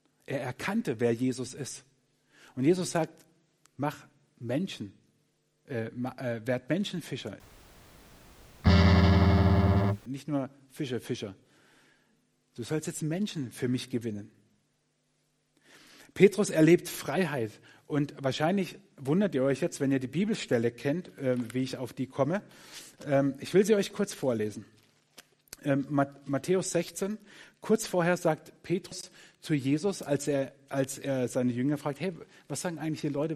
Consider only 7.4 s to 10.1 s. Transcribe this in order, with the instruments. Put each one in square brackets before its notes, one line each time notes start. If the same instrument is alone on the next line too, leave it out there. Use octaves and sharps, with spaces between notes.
[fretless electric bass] F2 [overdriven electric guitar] G#2 G3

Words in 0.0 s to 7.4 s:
Er erkannte, wer Jesus ist. Und Jesus sagt, mach Menschen, äh, äh, werd Menschenfischer,